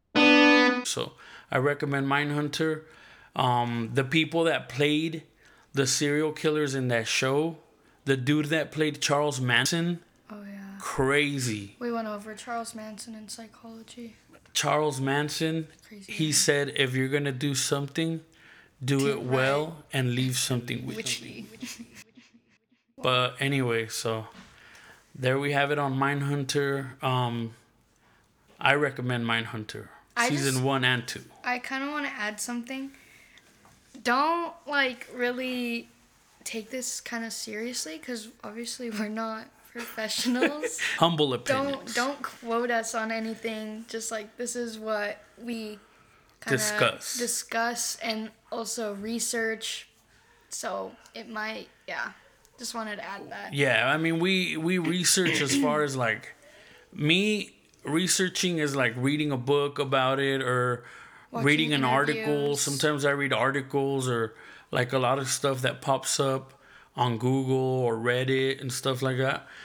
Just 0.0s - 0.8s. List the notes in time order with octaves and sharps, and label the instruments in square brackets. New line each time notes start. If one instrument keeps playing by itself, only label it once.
[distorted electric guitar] B3 [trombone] D4